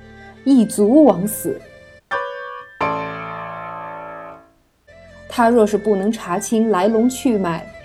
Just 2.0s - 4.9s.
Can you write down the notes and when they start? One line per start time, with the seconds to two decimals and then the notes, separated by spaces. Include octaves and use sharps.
2.11 B4 C#5 D6 G6 A6
2.81 A1 A4 D5 C6 D7